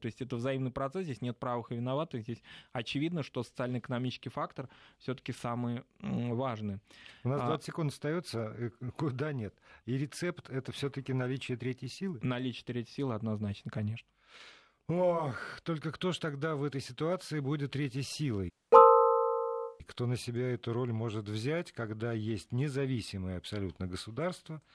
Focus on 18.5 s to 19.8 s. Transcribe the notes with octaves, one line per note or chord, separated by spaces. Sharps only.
A#4 C5 A5 C6 D#6 E6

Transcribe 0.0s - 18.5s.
То есть это взаимный процесс, здесь нет правых и виноватых, здесь очевидно, что социально-экономический фактор все-таки самый важный. У нас 20 а, секунд остается, э, куда нет. И рецепт это все-таки наличие третьей силы? Наличие третьей силы однозначно, конечно. Ох, только кто ж тогда в этой ситуации будет третьей силой?